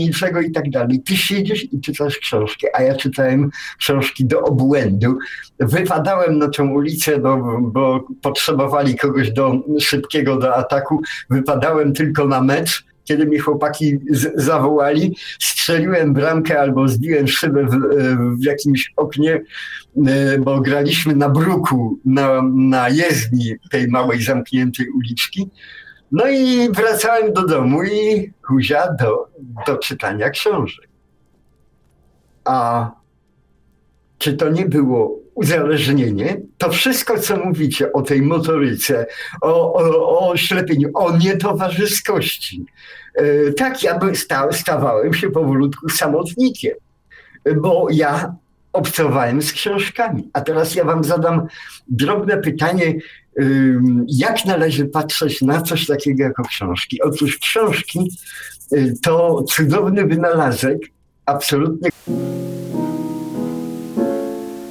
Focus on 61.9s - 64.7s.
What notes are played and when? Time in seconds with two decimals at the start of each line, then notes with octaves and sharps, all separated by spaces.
62.07 C3 F3 A3 C#4
62.70 E3 G#3 B3 D#4
63.33 E3 G#3 B3
63.97 A3 C#4 F4 A4 C#5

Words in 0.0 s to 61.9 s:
niczego i tak dalej. Ty siedzisz i czytasz książki, a ja czytałem książki do obłędu. Wypadałem na tę ulicę, bo, bo potrzebowali kogoś do szybkiego do ataku. Wypadałem tylko na mecz kiedy mi chłopaki zawołali, strzeliłem bramkę albo zbiłem szybę w, w jakimś oknie, e, bo graliśmy na bruku, na, na jezdni tej małej zamkniętej uliczki. No i wracałem do domu i huzia do, do czytania książek. A czy to nie było uzależnienie, to wszystko, co mówicie o tej motoryce, o, o, o ślepieniu, o nietowarzyskości, e, tak ja by sta, stawałem się powolutku samotnikiem, bo ja obcowałem z książkami. A teraz ja wam zadam drobne pytanie, jak należy patrzeć na coś takiego jako książki? Otóż książki y, to cudowny wynalazek, absolutnie,